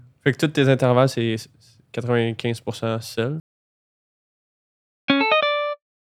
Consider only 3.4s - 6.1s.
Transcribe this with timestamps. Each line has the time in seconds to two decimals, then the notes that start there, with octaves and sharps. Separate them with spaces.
5.10 C#4
5.21 A4
5.32 D#5
5.42 D5